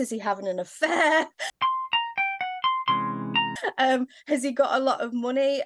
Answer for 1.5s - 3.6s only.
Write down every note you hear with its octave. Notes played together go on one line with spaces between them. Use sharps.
C6
A#5
G5
F#5
C6
C3 E3 G#3 C#4 C6
A#5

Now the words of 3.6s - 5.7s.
um, has he got a lot of money?